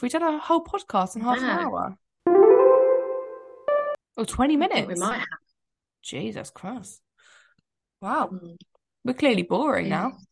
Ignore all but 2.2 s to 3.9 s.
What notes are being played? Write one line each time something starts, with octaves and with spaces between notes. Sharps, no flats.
F4
G4
A4
B4
C5
D5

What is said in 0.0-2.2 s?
We did a whole podcast in half yeah. an hour.